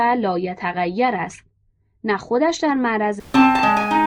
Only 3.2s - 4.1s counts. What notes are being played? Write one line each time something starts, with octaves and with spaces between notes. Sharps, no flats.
C4 A5
A5
G#3
G#5
D#4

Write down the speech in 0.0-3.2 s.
لایتغیر است. نه خودش در معرض